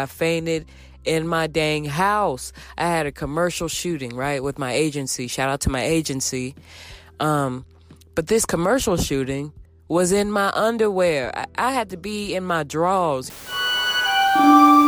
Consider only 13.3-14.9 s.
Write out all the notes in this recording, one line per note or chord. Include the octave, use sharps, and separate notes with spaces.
G#4 B4 C#6 F#6
G5
D4 D#4 D6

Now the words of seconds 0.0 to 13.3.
fainted in my dang house. I had a commercial shooting, right, with my agency. Shout out to my agency. Um, but this commercial shooting was in my underwear. I, I, had to be in my drawers,